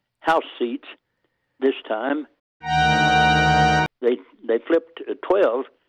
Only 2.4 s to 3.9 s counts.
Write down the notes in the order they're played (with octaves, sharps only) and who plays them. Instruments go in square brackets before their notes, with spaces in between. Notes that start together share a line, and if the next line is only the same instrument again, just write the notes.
[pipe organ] D2 D#3 F#5 G5 A#5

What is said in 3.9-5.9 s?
They they flipped uh, twelve